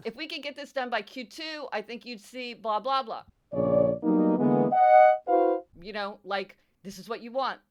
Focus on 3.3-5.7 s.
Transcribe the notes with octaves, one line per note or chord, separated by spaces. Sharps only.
A#1 C#3 C#5 D5
F#3 G3 A#3 B3 D#4
D3 E3 G#3 A#3 B3
D#5 F#5
E4 F#4 B4 C5 F5